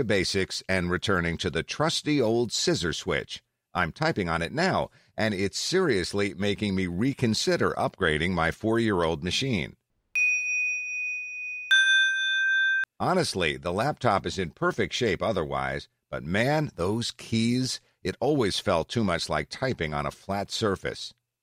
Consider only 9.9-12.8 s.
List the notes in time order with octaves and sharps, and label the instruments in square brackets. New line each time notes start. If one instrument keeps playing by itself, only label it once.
[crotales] D#7
G6